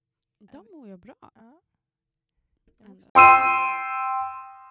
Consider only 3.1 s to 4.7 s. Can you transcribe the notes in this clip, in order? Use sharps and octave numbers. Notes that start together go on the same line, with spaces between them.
G5 C6 E6 D#7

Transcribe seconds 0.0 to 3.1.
De mår ju bra. Ja. Jag mår Ändå.